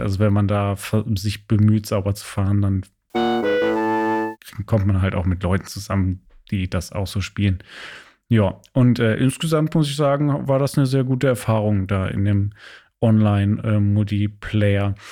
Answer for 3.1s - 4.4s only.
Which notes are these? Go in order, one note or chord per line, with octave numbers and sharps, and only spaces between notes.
A#2 F#5
G#2 B4
A2
A5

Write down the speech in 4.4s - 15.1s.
kommt man halt auch mit Leuten zusammen, die das auch so spielen. Ja, und äh, insgesamt muss ich sagen, war das eine sehr gute Erfahrung da in dem Online-Multiplayer.